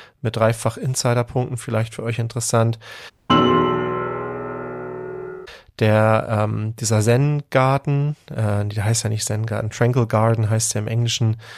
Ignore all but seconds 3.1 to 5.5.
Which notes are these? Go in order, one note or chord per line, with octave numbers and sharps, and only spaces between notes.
B1 E2 C6 E6 F#7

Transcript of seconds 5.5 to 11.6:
der ähm, dieser Zen-Garten, äh, der heißt ja nicht Zen-Garten, Tranquil Garden heißt ja im Englischen,